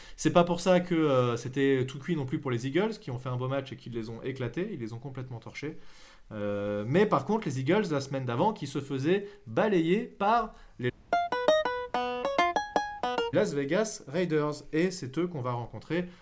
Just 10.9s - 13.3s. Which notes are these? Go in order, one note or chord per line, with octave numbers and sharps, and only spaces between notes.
F5
B4
D#5
B4
B3
C#5
F4
G#5
G#5
B3
A#4